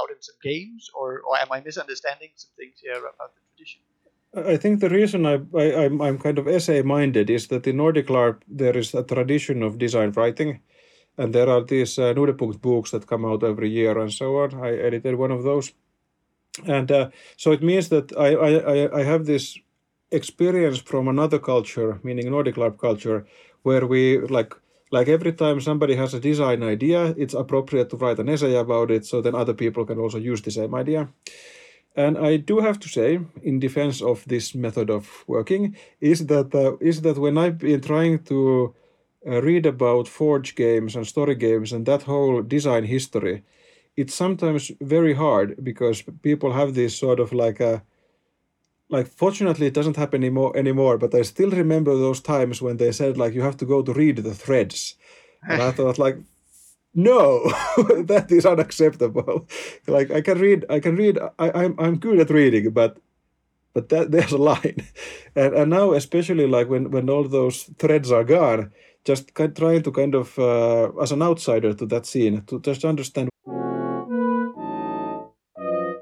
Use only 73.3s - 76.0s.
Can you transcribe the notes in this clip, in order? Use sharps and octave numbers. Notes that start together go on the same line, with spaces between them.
C3 F3 A3 C#4 F#4
A#3 B4
A1 A2 F#3 D#4 D#5 A5
F#2 F3 B4 D#5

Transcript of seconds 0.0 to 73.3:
out in some games, or or am I misunderstanding some things here about the tradition? I think the reason I, I am I'm, I'm kind of essay minded is that in Nordic LARP there is a tradition of design writing, and there are these uh, Knutepunkt books that come out every year and so on. I edited one of those, and uh, so it means that I, I I have this experience from another culture, meaning Nordic LARP culture, where we like like every time somebody has a design idea, it's appropriate to write an essay about it, so then other people can also use the same idea. And I do have to say, in defense of this method of working, is that uh, is that when I've been trying to uh, read about Forge games and story games and that whole design history, it's sometimes very hard because people have this sort of like a like fortunately it doesn't happen anymore anymore but i still remember those times when they said like you have to go to read the threads. And i thought like no that is unacceptable. Like i can read i can read I, i'm i'm good at reading but but that there's a line. And and now especially like when when all those threads are gone just trying to kind of uh, as an outsider to that scene to just understand